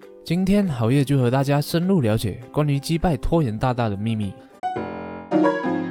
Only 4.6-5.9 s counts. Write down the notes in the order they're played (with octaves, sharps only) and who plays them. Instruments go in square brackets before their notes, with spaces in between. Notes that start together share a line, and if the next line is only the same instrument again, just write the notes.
[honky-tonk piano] F#5
F1
D#3 E3 F#3 D4 D#4 F4
A#4 C#5 B5 G#6
G#2 F3 C4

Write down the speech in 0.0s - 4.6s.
今天熬夜就和大家深入了解关于击败拖延大大的秘密。